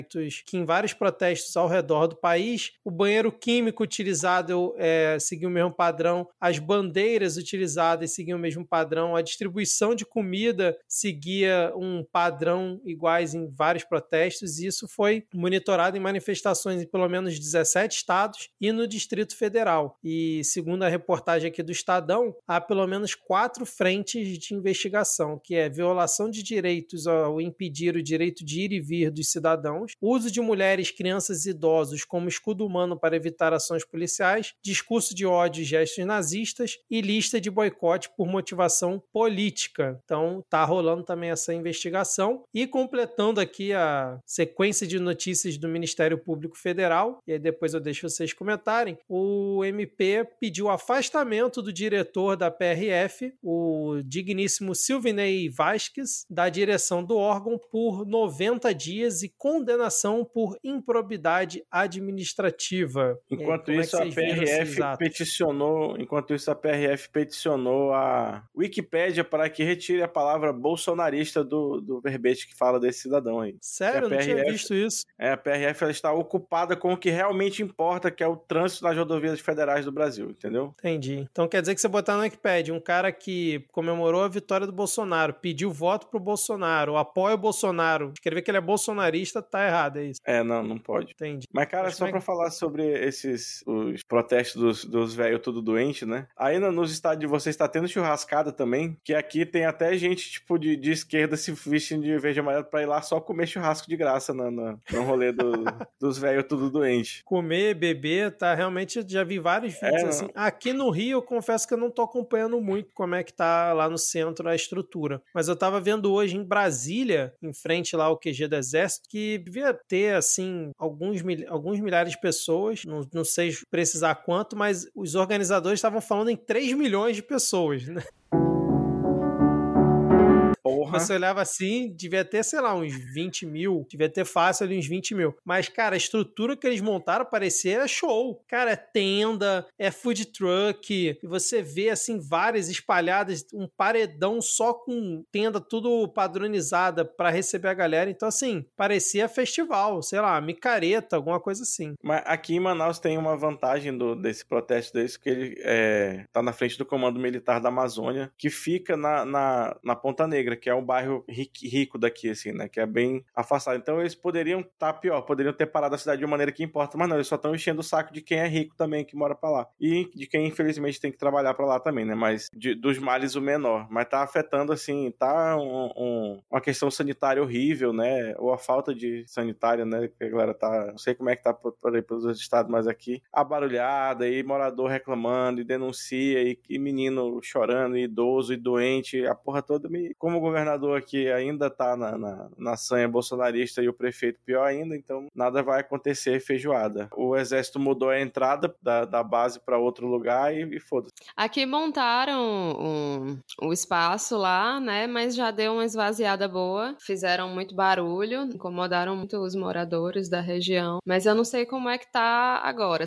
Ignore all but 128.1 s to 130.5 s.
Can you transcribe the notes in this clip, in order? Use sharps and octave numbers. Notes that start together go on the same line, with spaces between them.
D2 C#3 E3 F#3 E4
D2 C#3 F#3
D2 D3 F#3 C#4
D4
D2 D3 F#3 D4
D2 D3 F#3
D2 D3 F#3 F#4
G#3 G#4
D4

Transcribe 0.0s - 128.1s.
Que, em vários protestos ao redor do país, o banheiro químico utilizado é, seguia o mesmo padrão, as bandeiras utilizadas seguiam o mesmo padrão, a distribuição de comida seguia um padrão iguais em vários protestos, e isso foi monitorado em manifestações em pelo menos 17 estados e no Distrito Federal. E segundo a reportagem aqui do Estadão, há pelo menos quatro frentes de investigação, que é violação de direitos ao impedir o direito de ir e vir dos cidadãos, uso de mulheres, crianças e idosos como escudo humano para evitar ações policiais, discurso de ódio e gestos nazistas e lista de boicote por motivação política. Então tá rolando também essa investigação e completando aqui a sequência de notícias do Ministério Público Federal, e aí depois eu deixo vocês comentarem, o MP pediu afastamento do diretor da PRF, o digníssimo Silvinei Vasquez, da direção do órgão por 90 dias e condenação por improbidade administrativa. Aí, Enquanto é isso, a viram esses PRF peticionou, enquanto isso a PRF peticionou a Wikipédia para que retire a palavra bolsonarista do, do verbete que fala desse cidadão aí. Sério, a não tinha PRF visto isso. É, a PRF está ocupada com o que realmente importa, que é o trânsito nas rodovias federais do Brasil, entendeu? Entendi. Então quer dizer que você botar no Wikipedia um cara que comemorou a vitória do Bolsonaro, pediu voto pro Bolsonaro, apoia o Bolsonaro, escrever que ele é bolsonarista, tá errado, é isso. É, não, não pode. Entendi. Mas, cara, Mas só é pra falar sobre esses os protestos dos, dos velhos tudo doente, né? Aí no- nos estados de vocês tá tendo churrascada também, que aqui tem até gente, tipo, de, de esquerda se vestindo de verde e amarelo pra ir lá só comer churrasco de graça na, na- no rolê do- dos velhos tudo doente. Comer, beber, tá realmente, já vi vários vídeos É, assim. Aqui no Rio, eu confesso que eu não tô acompanhando muito como é que tá lá no centro a estrutura. Mas eu tava vendo hoje em Brasília, em frente lá ao QG do Exército, que devia ter, assim, alguns, mil- alguns milhares de pessoas, não, não sei precisar quanto, mas os organizadores estavam falando em 3 milhões de pessoas, né?